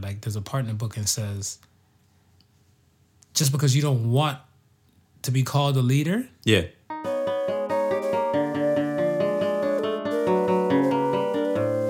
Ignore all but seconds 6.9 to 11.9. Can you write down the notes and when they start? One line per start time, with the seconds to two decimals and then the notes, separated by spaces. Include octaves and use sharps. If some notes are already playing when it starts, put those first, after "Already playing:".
Already playing: D#4
7.04 B3 C#5
7.27 B3
7.48 G#3
7.69 D#4 C#5
7.91 G4
8.02 C#5
8.13 A#3
8.34 D3 D5
8.55 D3
8.76 D3
8.98 F3
9.20 G#3
9.41 G#3
9.63 D4 C#5
9.79 A3 A4
10.05 D4
10.11 A#4
10.27 F#3 B4
10.48 F#3
10.70 C#3
10.83 C5
10.91 A#3 B4
11.13 G3
11.34 D4 A#4
11.45 B4
11.55 A2 C5